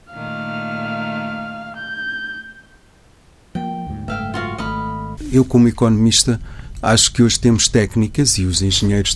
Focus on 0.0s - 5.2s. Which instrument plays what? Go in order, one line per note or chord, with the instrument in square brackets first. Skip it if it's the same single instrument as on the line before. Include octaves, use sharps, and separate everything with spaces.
[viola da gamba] A#2 D#3 A3 [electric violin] F5
[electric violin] G6
[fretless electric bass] F3 A#3 [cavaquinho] G5
[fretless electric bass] D2 G#2
[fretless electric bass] F#1 G#2 A3 [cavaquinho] E5 F5 G5
[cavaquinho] F4 F#4 F5
[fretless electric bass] G#1 A3 [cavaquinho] D#5 F5 B5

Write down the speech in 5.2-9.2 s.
eu, como economista, acho que hoje temos técnicas, e os engenheiros